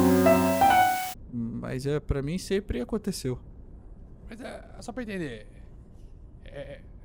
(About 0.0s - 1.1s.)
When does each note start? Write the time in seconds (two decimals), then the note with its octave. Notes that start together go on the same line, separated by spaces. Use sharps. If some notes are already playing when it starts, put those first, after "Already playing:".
Already playing: F#2 F#3 C4
0.26 E5
0.61 G5
0.70 F#5